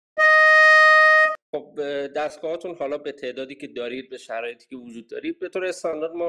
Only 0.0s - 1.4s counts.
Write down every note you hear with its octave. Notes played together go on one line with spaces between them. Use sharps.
D#5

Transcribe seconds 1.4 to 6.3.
خب دستگاهاتون حالا به تعدادی که دارید به شرایطی که وجود دارید به طور استاندارد ما